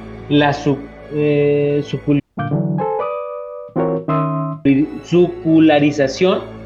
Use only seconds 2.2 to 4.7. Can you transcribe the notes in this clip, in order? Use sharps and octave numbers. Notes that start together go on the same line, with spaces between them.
G2 A#2 D3 F5 D6 G6
D3 E3 F#3 D4
A4 C5 G#5
B4 D5 D6 D#6
E3 C4 F4 F#4 A#4 C#5
D#3 C#4 E5 C6 D#6 E6